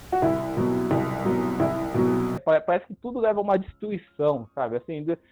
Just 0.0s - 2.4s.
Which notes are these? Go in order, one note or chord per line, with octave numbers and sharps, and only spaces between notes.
F#4
C2 E4
B2 F#3
C2
B2 F#3
C2 E4
B2 F#3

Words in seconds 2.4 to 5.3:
Pa- Parece que tudo leva a uma destruição, sabe? Assim,